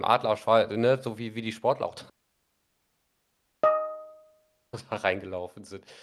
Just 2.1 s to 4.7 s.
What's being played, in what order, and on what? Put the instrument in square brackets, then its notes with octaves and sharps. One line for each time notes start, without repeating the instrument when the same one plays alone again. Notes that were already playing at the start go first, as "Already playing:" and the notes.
[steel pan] D#5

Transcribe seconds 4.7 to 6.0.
da reingelaufen sind.